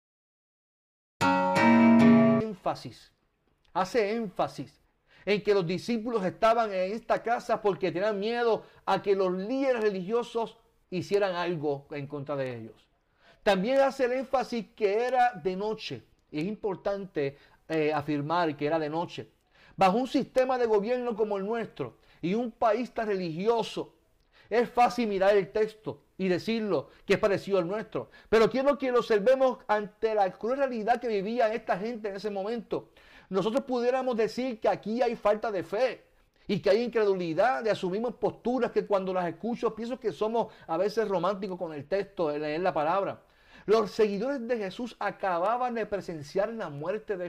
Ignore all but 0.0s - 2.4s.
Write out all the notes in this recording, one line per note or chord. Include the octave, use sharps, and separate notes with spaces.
F#3 C#4
A2 A#3 D#4 E4 G4
C#3 E3 A#3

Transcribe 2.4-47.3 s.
énfasis, hace énfasis en que los discípulos estaban en esta casa porque tenían miedo a que los líderes religiosos hicieran algo en contra de ellos. También hace el énfasis que era de noche. Es importante eh, afirmar que era de noche. Bajo un sistema de gobierno como el nuestro y un país tan religioso, es fácil mirar el texto y decirlo que es parecido al nuestro. Pero quiero que lo observemos ante la cruel realidad que vivía esta gente en ese momento. Nosotros pudiéramos decir que aquí hay falta de fe y que hay incredulidad de asumimos posturas que cuando las escucho pienso que somos a veces románticos con el texto, de leer la palabra. Los seguidores de Jesús acababan de presenciar la muerte de